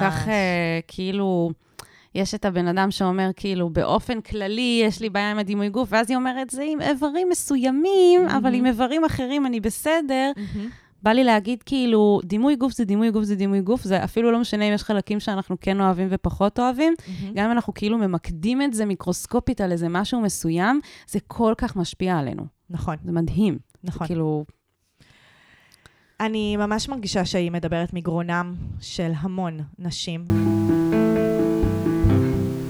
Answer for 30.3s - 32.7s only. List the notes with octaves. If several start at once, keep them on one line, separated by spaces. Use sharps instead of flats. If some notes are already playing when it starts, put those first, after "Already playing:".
Already playing: G#2 E3
E3
E3
A3
A3
E3
G2 E3
E3
G#2
G2 C3
G2 C3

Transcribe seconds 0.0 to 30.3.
כך אה, כאילו... יש את הבן אדם שאומר, כאילו, באופן כללי, יש לי בעיה עם הדימוי גוף, ואז היא אומרת, זה עם איברים מסוימים, אבל עם איברים אחרים אני בסדר. מהמם. בא לי להגיד, כאילו, דימוי גוף זה דימוי גוף זה דימוי גוף, זה אפילו לא משנה אם יש חלקים שאנחנו כן אוהבים ופחות אוהבים, מהמם. גם אם אנחנו כאילו ממקדים את זה מיקרוסקופית על איזה משהו מסוים, זה כל כך משפיע עלינו. נכון, זה מדהים. נכון. זה כאילו, אני ממש מרגישה שהיא מדברת מגרונם של המון נשים.